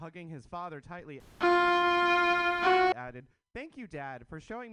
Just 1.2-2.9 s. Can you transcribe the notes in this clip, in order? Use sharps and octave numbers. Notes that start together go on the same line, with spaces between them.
F4
F#4